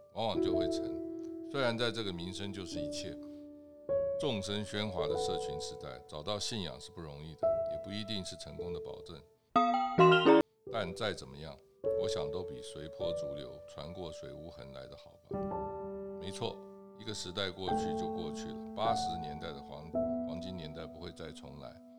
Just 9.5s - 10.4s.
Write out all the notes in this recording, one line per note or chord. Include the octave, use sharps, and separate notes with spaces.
B3 F5 D#6
G5
E3 F#4 F5 C6 E7
F6 F7 G7
C#4 E4 G#4 D5 A#5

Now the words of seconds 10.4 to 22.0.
但再怎么样，我想都比随波逐流、船过水无痕来得好吧。没错，一个时代过去就过去了，八十年代的黄黄金年代不会再重来。